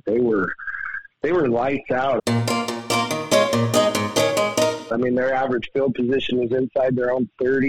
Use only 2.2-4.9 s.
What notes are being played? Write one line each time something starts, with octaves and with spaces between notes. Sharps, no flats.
A#2
A#3 F4
A#2
A#3 F4 A#4
D#3
G#3 C#4 F4 C#5
A#2
G#3 D#4 G#4
G#2
D#3 C#4 A#4 C#5
G#3
D#4 A#4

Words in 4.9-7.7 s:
I mean, their average field position was inside their own 30.